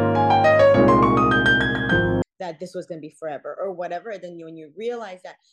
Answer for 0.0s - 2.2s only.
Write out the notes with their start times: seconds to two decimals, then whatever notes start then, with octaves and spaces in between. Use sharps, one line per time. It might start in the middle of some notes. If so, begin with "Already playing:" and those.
Already playing: G#2 D#3 A#3 C#4 F4
0.15 G#5
0.30 G5
0.44 D#5
0.59 C#5
0.74 C2 A#2 G#3 D#4 C#5
0.88 C6
1.02 C#6
1.17 D#6
1.31 G6
1.46 G6
1.61 G#6
1.75 G#6
1.89 G#1 G#2 F3 C4 G6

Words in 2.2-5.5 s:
that this was gonna be forever or whatever. And then you, when you realize that,